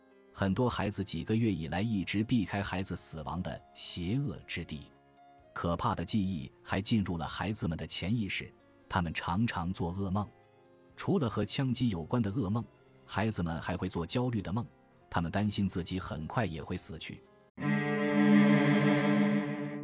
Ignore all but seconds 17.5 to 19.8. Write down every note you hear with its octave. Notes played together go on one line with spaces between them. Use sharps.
D3 G#3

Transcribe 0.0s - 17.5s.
很多孩子几个月以来一直避开孩子死亡的邪恶之地，可怕的记忆还进入了孩子们的潜意识，他们常常做噩梦。除了和枪击有关的噩梦，孩子们还会做焦虑的梦，他们担心自己很快也会死去。